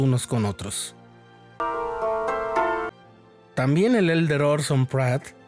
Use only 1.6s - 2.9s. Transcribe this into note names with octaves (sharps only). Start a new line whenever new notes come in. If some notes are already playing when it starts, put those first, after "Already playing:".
Already playing: C4 E4 A#4 C5 D5 E5 G5
A3
A3
C4 C5 E5
E4 F4 A4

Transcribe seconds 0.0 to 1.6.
unos con otros.